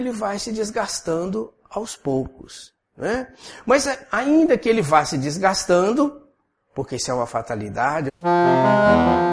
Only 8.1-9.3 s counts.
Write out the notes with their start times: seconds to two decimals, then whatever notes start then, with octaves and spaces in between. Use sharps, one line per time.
8.23 F3
8.44 C3
8.63 G#3
8.84 E2
9.05 F3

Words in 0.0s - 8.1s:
ele vai se desgastando aos poucos. Né? Mas ainda que ele vá se desgastando, porque isso é uma fatalidade,